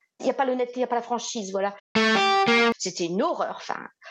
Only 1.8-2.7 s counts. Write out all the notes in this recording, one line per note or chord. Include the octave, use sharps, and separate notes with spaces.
A3
G4
A#3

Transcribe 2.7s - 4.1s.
C'était une horreur. Enfin,